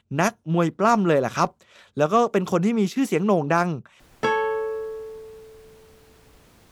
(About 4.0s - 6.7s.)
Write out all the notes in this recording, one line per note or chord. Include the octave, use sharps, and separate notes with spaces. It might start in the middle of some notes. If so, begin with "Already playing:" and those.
A4 C#5